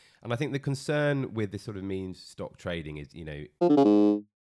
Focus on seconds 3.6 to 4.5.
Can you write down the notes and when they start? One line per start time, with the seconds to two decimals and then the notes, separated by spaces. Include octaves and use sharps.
3.61 F3
3.69 D3
3.77 C#3
3.85 G#2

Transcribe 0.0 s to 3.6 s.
and I think the concern with this sort of means stock trading is, you know,